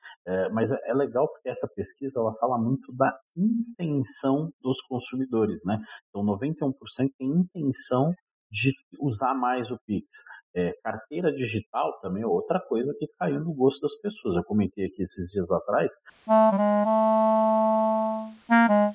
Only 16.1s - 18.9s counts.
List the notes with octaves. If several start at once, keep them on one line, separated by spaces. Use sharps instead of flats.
A3
G3
G#3
A3
A#3
G#3